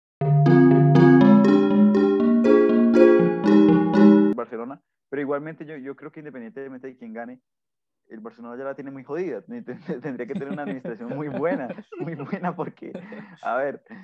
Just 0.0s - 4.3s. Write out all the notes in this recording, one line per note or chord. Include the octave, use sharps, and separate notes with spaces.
D3
F3 C4 F4
D3
F3 C4 F4
G#3
D4 G4
G#3
D4 G4
A#3
D4 F4 G#4 C5
A#3
D4 F4 G#4 C5
F3
G#3 D#4 G4
F3
G#3 D#4 G4